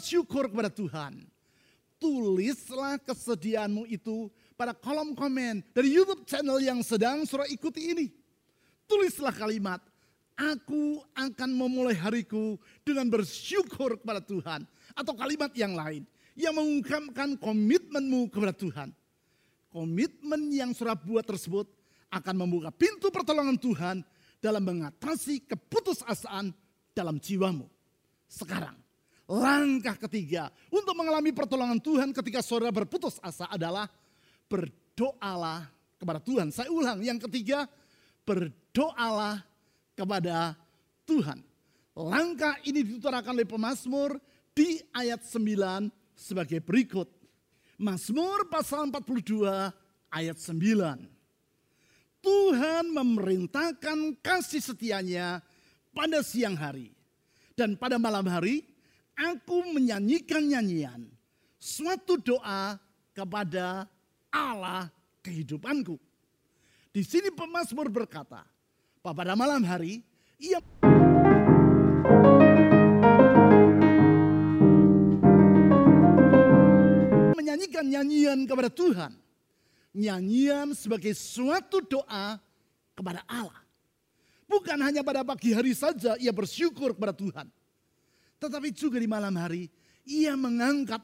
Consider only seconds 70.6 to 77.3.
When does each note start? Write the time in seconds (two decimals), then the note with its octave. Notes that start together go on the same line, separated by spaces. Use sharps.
70.83 F2 C3 D#3 G#3 G#4
70.99 F4
71.14 F4
71.25 G4
71.31 G#3 G#4
71.47 F2 C3 D#3
72.05 C5
72.09 G#2 D#3 G#3 A#3 A#4
72.24 C#4 C#5
72.40 D#4 D#5
72.56 D#4 D#5
72.71 G#2 D#3 G#3 D#4 D#5
73.03 A#3 A#4
73.19 C4 C5
73.34 G#2 D#3 G#3 A#3 A#4
73.51 G#3 G#4
73.67 D#4
73.81 D#4
73.98 G#2 D#3 G#3
74.60 G2 D#3 G3
75.23 G2 D#3 G3 F4
75.39 D#4
75.55 D#4
75.71 C#4 C#5
75.86 G2 D#3 G3 D#4
76.02 F4
76.17 C4 C5
76.33 C4 C5
76.49 G2 D#3 G3
77.12 D#3 G#3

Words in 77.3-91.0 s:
menyanyikan nyanyian kepada Tuhan. Nyanyian sebagai suatu doa kepada Allah. Bukan hanya pada pagi hari saja ia bersyukur kepada Tuhan. Tetapi juga di malam hari ia mengangkat